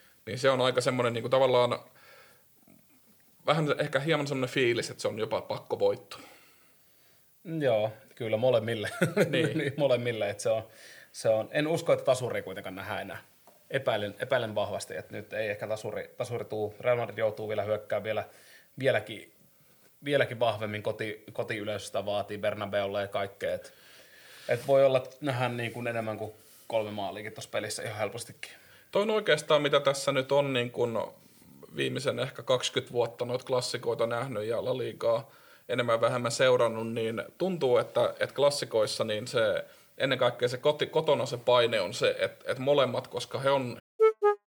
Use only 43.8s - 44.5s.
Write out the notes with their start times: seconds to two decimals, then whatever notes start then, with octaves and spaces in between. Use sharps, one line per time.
44.00 A4
44.22 G#4